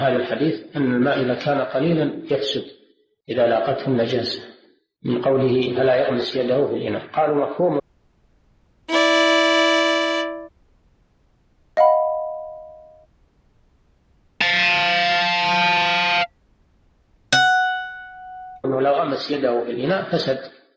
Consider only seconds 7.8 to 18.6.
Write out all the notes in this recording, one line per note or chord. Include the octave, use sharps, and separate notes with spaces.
E4 D5
D#5 F5 F#5 B5
F5 A5
F#5